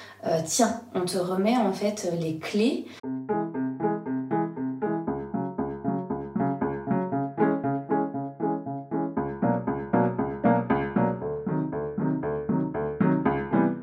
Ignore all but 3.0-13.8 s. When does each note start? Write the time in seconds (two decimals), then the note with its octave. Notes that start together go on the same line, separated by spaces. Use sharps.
3.03 C3
3.29 E3 G#3
3.54 C3
3.80 E3 G#3
4.06 C3
4.31 E3 G#3
4.56 C3
4.82 E3 G#3
5.07 C#2
5.33 C#3 F#3
5.58 C#2
5.84 C#3 F#3
6.10 C#2
6.35 C#3 F#3
6.61 C#2
6.87 C#3 F#3
7.12 C#3
7.37 E3 G#3 C#4
7.63 C#3
7.89 E3 G#3 C#4
8.14 C#3
8.40 E3 G#3 C#4
8.66 C#3
8.91 E3 G#3 C#4
9.17 C#2
9.42 B2 F#3 A#3 D4
9.67 C#2
9.93 B2 F#3 A#3 D4
10.18 C#2
10.44 B2 F#3 A#3 D4
10.70 C#2
10.96 B2 F#3 A#3 D4
11.21 D2
11.46 C3 D#3 F#3
11.72 D2
11.98 C3 D#3 F#3
12.23 D2
12.49 C3 D#3 F#3
12.74 D2
13.00 C3 D#3 F#3
13.25 C#2
13.51 C3 E3 G3 B3